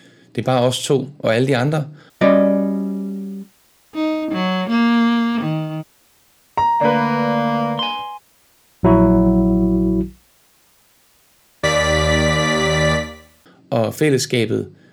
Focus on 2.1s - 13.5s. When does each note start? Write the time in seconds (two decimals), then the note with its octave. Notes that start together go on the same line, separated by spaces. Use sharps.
2.21 G3 C#4 F#4 D5 D#5
3.95 D#4
4.32 F#3
4.70 A#3
5.41 D#3
6.57 A#5
6.81 D2 A#3 D4 B4
7.79 G#5 C6
8.83 A#1 F#3 E4 F#4
11.63 D#2 D5 B6